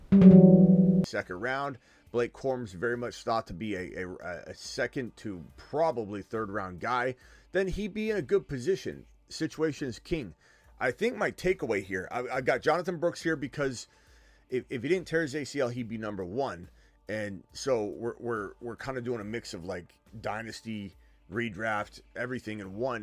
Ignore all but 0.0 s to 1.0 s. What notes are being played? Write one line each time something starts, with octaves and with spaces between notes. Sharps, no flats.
G3
F#3
E3